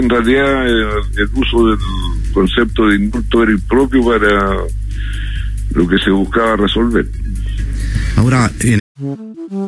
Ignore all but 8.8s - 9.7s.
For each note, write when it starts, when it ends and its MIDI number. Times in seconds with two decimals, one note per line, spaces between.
8.97 9.17 49
9.17 9.35 57
9.35 9.48 64
9.49 9.64 55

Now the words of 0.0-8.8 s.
en realidad el, uso del concepto de indulto era impropio para lo que se buscaba resolver. Ahora, en